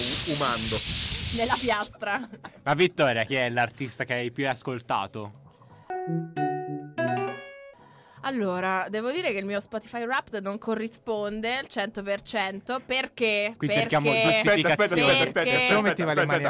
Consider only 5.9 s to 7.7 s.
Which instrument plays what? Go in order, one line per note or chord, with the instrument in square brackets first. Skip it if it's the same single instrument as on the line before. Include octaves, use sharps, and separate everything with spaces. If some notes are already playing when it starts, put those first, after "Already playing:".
Already playing: [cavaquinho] F#4
[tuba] E3
[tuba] D3 [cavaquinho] F#4
[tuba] D3
[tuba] B2 [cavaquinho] E4
[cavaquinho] F#4
G4
C#5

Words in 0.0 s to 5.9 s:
umando. Nella piastra. Ma Vittoria, chi è l'artista che hai più ascoltato?